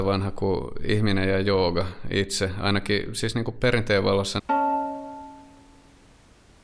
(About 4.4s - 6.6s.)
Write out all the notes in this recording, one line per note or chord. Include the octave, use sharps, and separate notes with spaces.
C#4 D#5 A5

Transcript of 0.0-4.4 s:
vanha kuin ihminen ja jooga itse. Ainakin siis niin kuin perinteen valossa